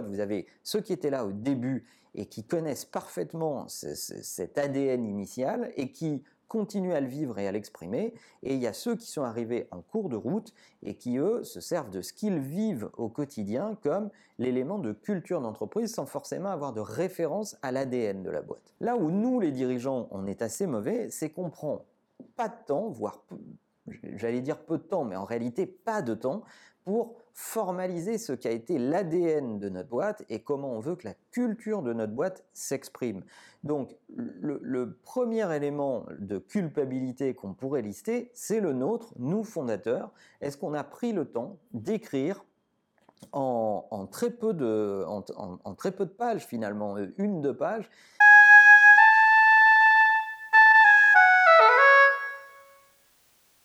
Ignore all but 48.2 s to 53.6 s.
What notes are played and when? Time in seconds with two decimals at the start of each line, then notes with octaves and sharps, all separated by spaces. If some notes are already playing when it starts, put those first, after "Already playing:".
Already playing: G#5
48.98 A5
50.53 A5
50.74 A5
50.84 G#5
51.15 F#5
51.47 E5
51.60 A4
51.69 B4
51.78 C#5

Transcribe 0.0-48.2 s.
Vous avez ceux qui étaient là au début et qui connaissent parfaitement cet ADN initial et qui continuent à le vivre et à l'exprimer. Et il y a ceux qui sont arrivés en cours de route et qui, eux, se servent de ce qu'ils vivent au quotidien comme l'élément de culture d'entreprise sans forcément avoir de référence à l'ADN de la boîte. Là où nous, les dirigeants, on est assez mauvais, c'est qu'on prend pas de temps, voire j'allais dire peu de temps, mais en réalité pas de temps pour formaliser ce qu'a été l'ADN de notre boîte et comment on veut que la culture de notre boîte s'exprime. Donc le, premier élément de culpabilité qu'on pourrait lister, c'est le nôtre, nous fondateurs. Est-ce qu'on a pris le temps d'écrire en, très peu de, en, très peu de pages finalement, une, deux pages,